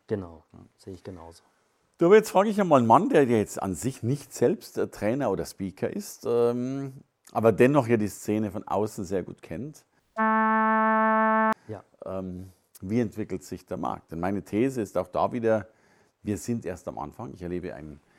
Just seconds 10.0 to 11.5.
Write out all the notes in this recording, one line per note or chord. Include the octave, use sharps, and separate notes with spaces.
A3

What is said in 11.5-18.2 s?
Ja. Ähm, wie entwickelt sich der Markt? Denn meine These ist auch da wieder, wir sind erst am Anfang. Ich erlebe einen,